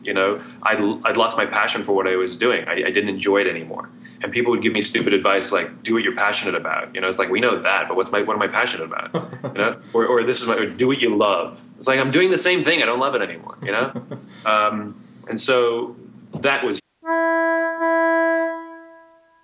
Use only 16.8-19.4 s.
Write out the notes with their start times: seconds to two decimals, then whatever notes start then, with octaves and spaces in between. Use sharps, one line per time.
17.05 E4
17.80 E4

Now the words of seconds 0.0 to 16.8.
you know, I'd, I'd lost my passion for what I was doing. I, I, didn't enjoy it anymore. And people would give me stupid advice like, "Do what you're passionate about." You know, it's like we know that, but what's my what am I passionate about? You know, or, or this is my or do what you love. It's like I'm doing the same thing. I don't love it anymore. You know, um, and so that was